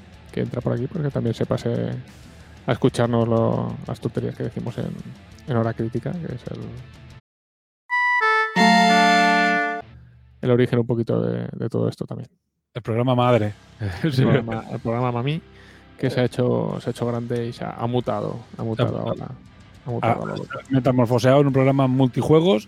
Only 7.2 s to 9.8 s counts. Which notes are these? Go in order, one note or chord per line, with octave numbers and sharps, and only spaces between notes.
B5
A4
F#3 A3 A4 F5 A#5
D4